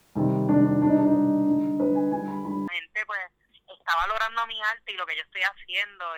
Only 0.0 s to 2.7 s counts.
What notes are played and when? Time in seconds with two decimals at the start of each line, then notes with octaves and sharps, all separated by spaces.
0.15 C3 D#3 G3
0.48 C3 D#3 G3 D4
0.65 D4
0.82 G3 D4
0.86 B2 D#4
0.98 D4
1.05 D#4
1.14 B2 G3
1.46 D3 G3
1.79 D3 G3 B4
1.95 G#5
2.11 D3 G3 G#5
2.28 B5
2.45 D3 G3 B5